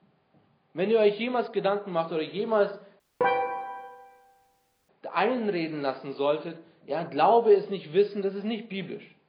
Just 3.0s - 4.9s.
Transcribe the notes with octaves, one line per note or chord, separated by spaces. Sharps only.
B4 G5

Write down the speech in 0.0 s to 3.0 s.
Wenn ihr euch jemals Gedanken macht oder jemals